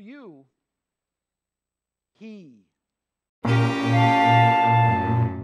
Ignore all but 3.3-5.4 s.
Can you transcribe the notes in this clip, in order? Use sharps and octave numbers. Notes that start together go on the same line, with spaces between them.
A#2 C#3 C#4 G4 A#4
F5 A5
F#2 A2